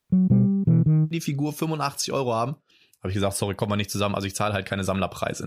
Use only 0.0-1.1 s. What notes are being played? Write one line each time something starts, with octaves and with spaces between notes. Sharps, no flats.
F#3
B2 G3
B2 E3
D#3